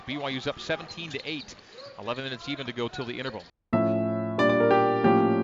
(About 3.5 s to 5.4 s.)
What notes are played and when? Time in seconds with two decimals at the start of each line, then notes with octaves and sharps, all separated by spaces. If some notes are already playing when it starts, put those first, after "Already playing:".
3.73 A2 F3 C#4 E5
4.38 A#2 G3 D4 D5
4.49 D5
4.60 A#4
4.71 G4
5.04 A2 F3 A#3 C#4 G4